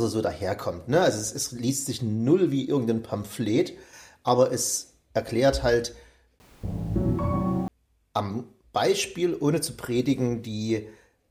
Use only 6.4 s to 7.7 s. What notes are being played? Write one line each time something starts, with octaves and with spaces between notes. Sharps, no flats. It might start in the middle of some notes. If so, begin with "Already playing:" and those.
A1 G2
A#1 E2 B2 F#3
F1 D#2 A#2 D5 C#6
A2 C3 F#3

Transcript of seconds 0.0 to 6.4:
er so daherkommt. Ne? Also es, es liest sich null wie irgendein Pamphlet, aber es erklärt halt